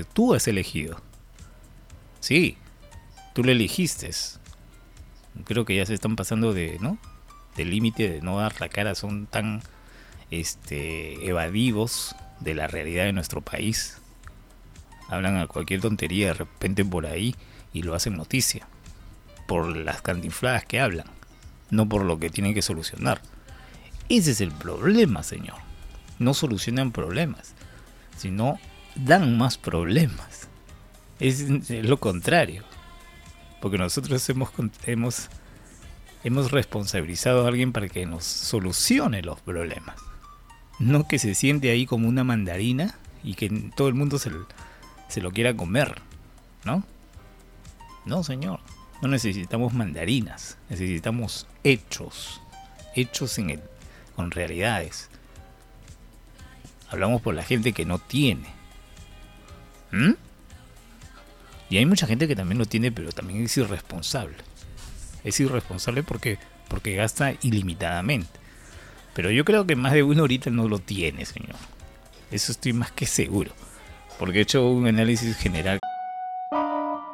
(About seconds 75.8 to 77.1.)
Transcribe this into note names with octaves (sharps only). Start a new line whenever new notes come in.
F#5
D4 D#5 F5 A#5 B5 D6